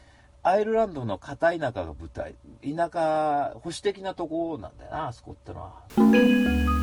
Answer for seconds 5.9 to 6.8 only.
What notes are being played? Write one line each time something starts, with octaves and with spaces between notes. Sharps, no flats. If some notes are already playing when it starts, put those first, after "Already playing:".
A3 C#4
G#3 B3 B4 G#6 D#7 F#7
D2
D#6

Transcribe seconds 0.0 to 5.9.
アイルランドの片田舎が舞台。田舎、保守的なとこなんだよな、あそこってのは。